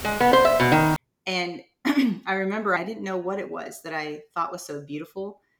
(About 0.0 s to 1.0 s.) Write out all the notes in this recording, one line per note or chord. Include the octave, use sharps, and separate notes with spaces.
G#3
B3
C5
E5
B2
D#3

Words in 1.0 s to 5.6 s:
And I remember I didn't know what it was that I thought was so beautiful